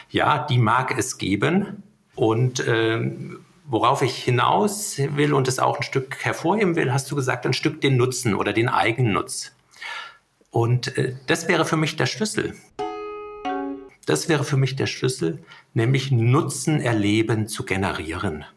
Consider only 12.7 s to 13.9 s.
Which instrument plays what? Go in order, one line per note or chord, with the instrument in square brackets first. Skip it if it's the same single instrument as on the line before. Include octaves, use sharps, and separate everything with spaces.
[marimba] E4 F#5 [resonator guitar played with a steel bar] G#4
[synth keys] C#4 [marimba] G4 F#5